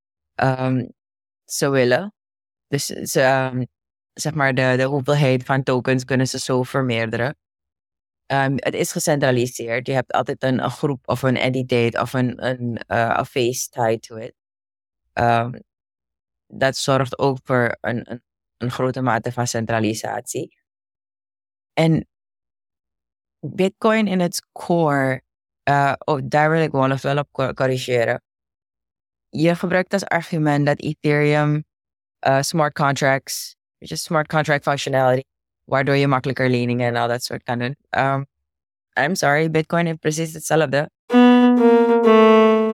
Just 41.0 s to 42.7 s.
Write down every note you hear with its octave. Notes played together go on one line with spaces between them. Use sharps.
B3
A#3
A3